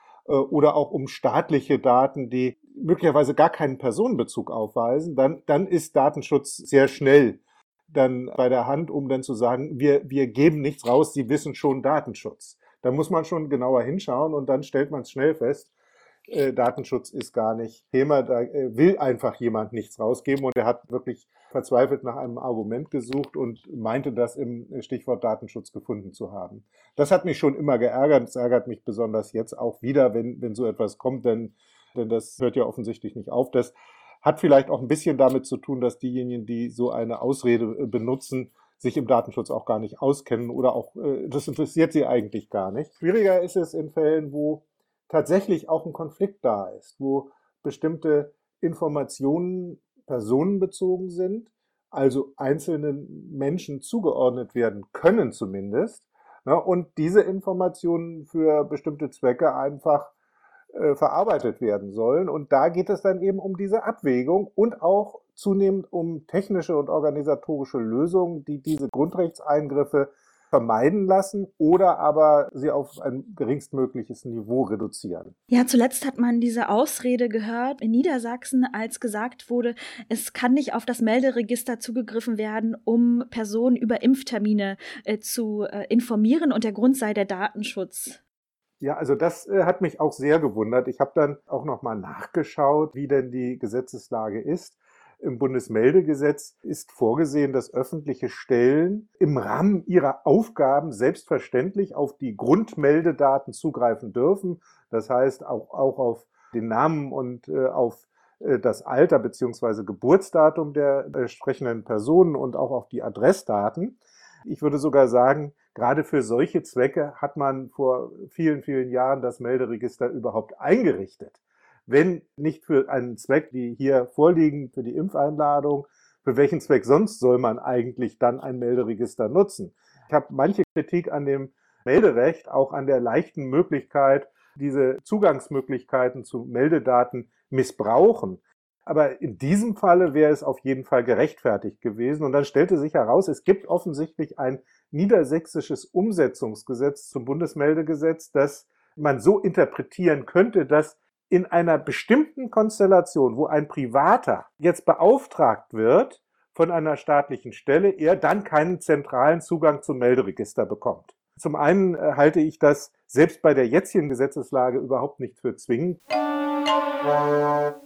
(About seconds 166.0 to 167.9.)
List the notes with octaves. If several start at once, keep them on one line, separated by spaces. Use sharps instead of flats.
C#4 D4 D#5 F#5
D#5 A5 C6
D3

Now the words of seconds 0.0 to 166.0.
äh, oder auch um staatliche Daten, die möglicherweise gar keinen Personenbezug aufweisen, dann, dann ist Datenschutz sehr schnell dann bei der Hand, um dann zu sagen, wir, wir geben nichts raus, Sie wissen schon Datenschutz. Da muss man schon genauer hinschauen und dann stellt man es schnell fest, äh, Datenschutz ist gar nicht Thema, da äh, will einfach jemand nichts rausgeben und er hat wirklich verzweifelt nach einem Argument gesucht und meinte das im Stichwort Datenschutz gefunden zu haben. Das hat mich schon immer geärgert, es ärgert mich besonders jetzt auch wieder, wenn, wenn so etwas kommt, denn, denn das hört ja offensichtlich nicht auf. Das hat vielleicht auch ein bisschen damit zu tun, dass diejenigen, die so eine Ausrede äh, benutzen, sich im Datenschutz auch gar nicht auskennen oder auch, das interessiert sie eigentlich gar nicht. Schwieriger ist es in Fällen, wo tatsächlich auch ein Konflikt da ist, wo bestimmte Informationen personenbezogen sind, also einzelnen Menschen zugeordnet werden können zumindest, ne, und diese Informationen für bestimmte Zwecke einfach äh, verarbeitet werden sollen. Und da geht es dann eben um diese Abwägung und auch zunehmend um technische und organisatorische Lösungen, die diese Grundrechtseingriffe vermeiden lassen oder aber sie auf ein geringstmögliches Niveau reduzieren. Ja, zuletzt hat man diese Ausrede gehört in Niedersachsen, als gesagt wurde, es kann nicht auf das Melderegister zugegriffen werden, um Personen über Impftermine äh, zu äh, informieren und der Grund sei der Datenschutz. Ja, also das äh, hat mich auch sehr gewundert. Ich habe dann auch noch mal nachgeschaut, wie denn die Gesetzeslage ist. Im Bundesmeldegesetz ist vorgesehen, dass öffentliche Stellen im Rahmen ihrer Aufgaben selbstverständlich auf die Grundmeldedaten zugreifen dürfen. Das heißt auch, auch auf den Namen und äh, auf äh, das Alter beziehungsweise Geburtsdatum der entsprechenden Personen und auch auf die Adressdaten. Ich würde sogar sagen, gerade für solche Zwecke hat man vor vielen, vielen Jahren das Melderegister überhaupt eingerichtet. Wenn nicht für einen Zweck, die hier vorliegen, für die Impfeinladung, für welchen Zweck sonst soll man eigentlich dann ein Melderegister nutzen? Ich habe manche Kritik an dem Melderecht, auch an der leichten Möglichkeit, diese Zugangsmöglichkeiten zu Meldedaten missbrauchen. Aber in diesem Falle wäre es auf jeden Fall gerechtfertigt gewesen. Und dann stellte sich heraus, es gibt offensichtlich ein niedersächsisches Umsetzungsgesetz zum Bundesmeldegesetz, das man so interpretieren könnte, dass in einer bestimmten Konstellation, wo ein Privater jetzt beauftragt wird von einer staatlichen Stelle, er dann keinen zentralen Zugang zum Melderegister bekommt. Zum einen äh, halte ich das selbst bei der jetzigen Gesetzeslage überhaupt nicht für zwingend,